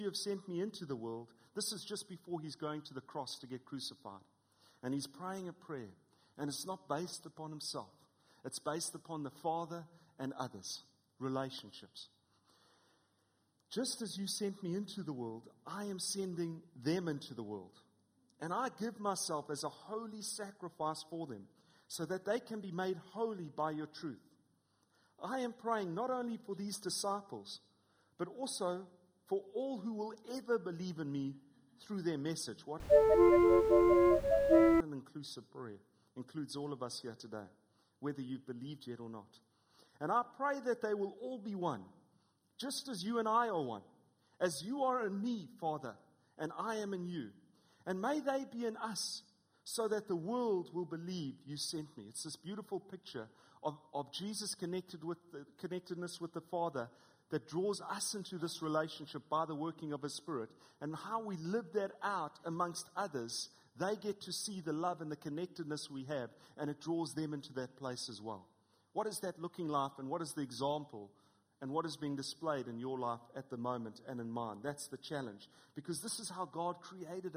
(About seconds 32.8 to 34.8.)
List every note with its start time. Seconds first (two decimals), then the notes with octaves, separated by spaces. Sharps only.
32.90 A4 D5
33.10 D#5
33.16 F4
33.29 D5
33.42 A4
33.50 C#5
33.68 F4 D5
33.88 D5
33.95 C#5
34.09 D#5
34.22 C#5
34.28 E5
34.48 E4 D#5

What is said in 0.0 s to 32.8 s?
you have sent me into the world, this is just before he's going to the cross to get crucified. And he's praying a prayer. And it's not based upon himself, it's based upon the Father and others, relationships. Just as you sent me into the world, I am sending them into the world. And I give myself as a holy sacrifice for them, so that they can be made holy by your truth. I am praying not only for these disciples, but also for all who will ever believe in me through their message. What